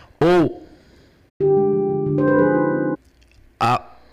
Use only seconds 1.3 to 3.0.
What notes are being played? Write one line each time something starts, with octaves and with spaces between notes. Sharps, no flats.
D3 G4
G#3
F3
D3
D3
G#3 C5
B4
F3 G#4
D#4
C4